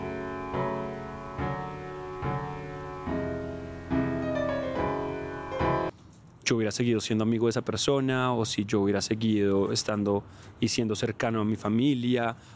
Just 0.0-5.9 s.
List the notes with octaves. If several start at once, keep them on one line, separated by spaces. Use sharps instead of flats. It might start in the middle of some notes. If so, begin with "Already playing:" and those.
Already playing: F#2 C#3 F#3 A3
F#2 C#3 F#3 A3 B4
F#2 D3 F#3
F#2 D3 F#3
F2 C3 E3 G#3
F2 C3 E3 G#3
D#5
D5
C#5
C5
F#2 C#3 E3 G#3 B4
C5
F#2 C#3 E3 G#3 B4